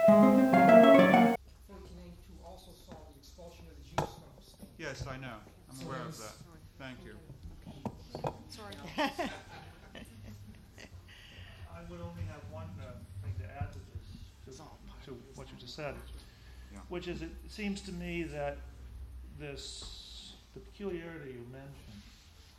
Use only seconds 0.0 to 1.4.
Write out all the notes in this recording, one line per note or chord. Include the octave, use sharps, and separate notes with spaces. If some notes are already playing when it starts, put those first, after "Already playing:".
Already playing: E5
G#3
C4
C4
F#3 F5
A#3 E5
C#4 E5
C#5
F#3 D5
A#3 F#5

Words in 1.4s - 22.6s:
1492 also saw the expulsion of the Jews from Spain. Yes, I know. I'm aware of that. Thank you. Sorry. I would only have one uh, thing to add to this, to, to what you just said, which is it seems to me that this, the peculiarity you mentioned